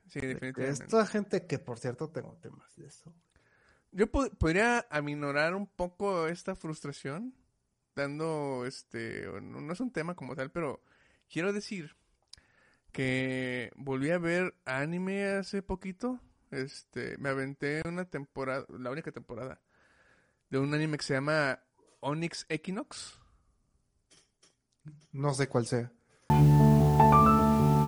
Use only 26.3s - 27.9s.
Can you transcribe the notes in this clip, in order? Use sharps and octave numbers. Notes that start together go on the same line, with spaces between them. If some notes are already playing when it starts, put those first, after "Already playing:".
Already playing: D2 A5
D3
A3
D2
A3 A5
D6
D2
E6
A3
D2